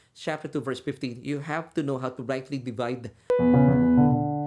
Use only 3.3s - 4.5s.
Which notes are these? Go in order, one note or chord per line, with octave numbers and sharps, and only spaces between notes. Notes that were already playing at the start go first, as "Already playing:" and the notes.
Already playing: B4
E2
C#3
E2
E2
D3
D3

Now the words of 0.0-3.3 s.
chapter 2 verse 15, you have to know how to rightly divide